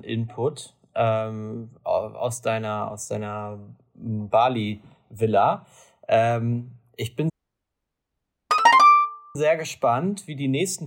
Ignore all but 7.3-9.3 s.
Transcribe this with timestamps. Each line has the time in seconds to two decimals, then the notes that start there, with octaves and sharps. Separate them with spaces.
8.51 D#6
8.58 E6
8.65 A#5
8.72 C6
8.80 D6